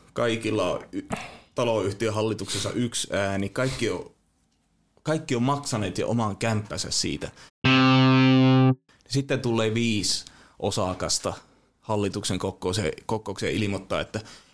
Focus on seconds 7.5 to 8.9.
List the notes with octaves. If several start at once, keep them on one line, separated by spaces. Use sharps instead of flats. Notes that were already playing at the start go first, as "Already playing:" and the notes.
C3